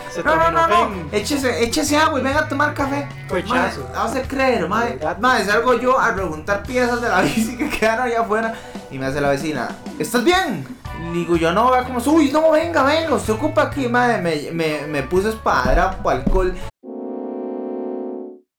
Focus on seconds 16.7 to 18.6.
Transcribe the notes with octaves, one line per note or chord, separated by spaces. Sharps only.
A3 A#3 C4 D4 F#4